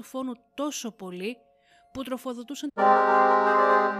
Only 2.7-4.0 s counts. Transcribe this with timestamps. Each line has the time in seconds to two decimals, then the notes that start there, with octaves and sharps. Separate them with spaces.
2.77 G#3 C4 G4 A#4 D5
2.95 A#4
3.08 A#4
3.12 G#4
3.29 A#4
3.46 G#4 C5
3.58 D5
3.68 G#4 C5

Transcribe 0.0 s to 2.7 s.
φόνου τόσο πολύ που τροφοδοτούσαν